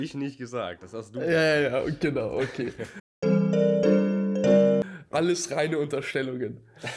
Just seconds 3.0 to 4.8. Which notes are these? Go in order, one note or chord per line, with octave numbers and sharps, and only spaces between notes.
E3 G3 C4 A4 C5
A#4 D5
G3 D4 F4 A4 C5
C5
D3 G3 C4 F4 A#4 D5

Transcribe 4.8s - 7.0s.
Alles reine Unterstellungen.